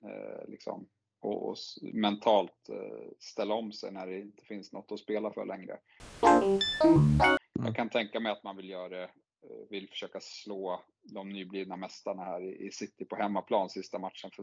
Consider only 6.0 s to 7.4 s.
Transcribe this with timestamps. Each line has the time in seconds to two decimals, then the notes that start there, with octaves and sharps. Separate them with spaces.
6.23 A#3 D4 F4 G#4 A4 C5
6.41 G3
6.61 A6
6.81 E3 D#4
6.96 D2
7.20 C#4 D#4 F#4 F5 F#5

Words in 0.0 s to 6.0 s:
liksom, och, och mentalt ställa om sig när det inte finns något att spela för längre.